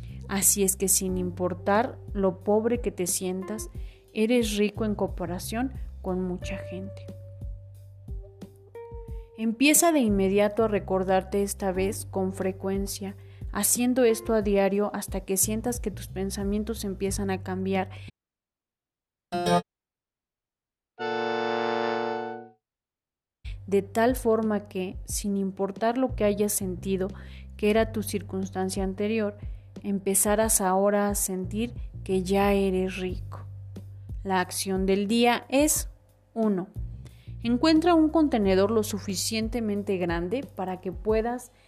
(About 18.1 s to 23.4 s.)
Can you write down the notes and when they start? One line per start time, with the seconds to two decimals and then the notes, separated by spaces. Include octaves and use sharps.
19.33 F3
19.46 F3 A4 C#5 D#5
21.00 A#2 A4 F#5